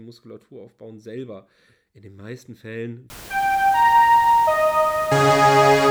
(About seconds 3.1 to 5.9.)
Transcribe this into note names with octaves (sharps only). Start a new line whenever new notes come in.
G5
A#5
D#5
C#3 G#4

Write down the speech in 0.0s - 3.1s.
Muskulatur aufbauen, selber. In den meisten Fällen